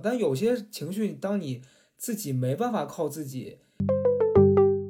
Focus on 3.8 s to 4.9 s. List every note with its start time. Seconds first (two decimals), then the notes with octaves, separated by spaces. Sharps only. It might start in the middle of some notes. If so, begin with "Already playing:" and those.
Already playing: G2 D3 G3
3.89 C5
4.05 B4
4.20 A4
4.36 G2 D3 G3 G4
4.57 G4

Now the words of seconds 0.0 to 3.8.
但有些情绪，当你自己没办法靠自己。